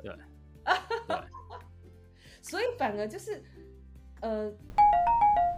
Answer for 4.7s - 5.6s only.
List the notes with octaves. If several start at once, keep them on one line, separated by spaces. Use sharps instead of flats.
G#5
F5
A#5
G#5
F5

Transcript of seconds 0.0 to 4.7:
对。所以反而就是，呃，